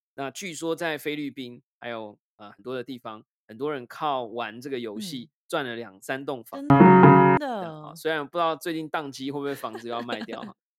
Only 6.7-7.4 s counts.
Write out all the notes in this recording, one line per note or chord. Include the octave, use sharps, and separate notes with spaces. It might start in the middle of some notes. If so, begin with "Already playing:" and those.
Already playing: C#3
F#3
C#3